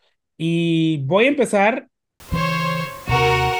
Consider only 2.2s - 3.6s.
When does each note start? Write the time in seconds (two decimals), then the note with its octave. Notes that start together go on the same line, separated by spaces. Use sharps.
2.32 C#3 E3 C5 C#5
3.08 D#2 C3 F#4 A#4 F#5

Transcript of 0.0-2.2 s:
Y voy a empezar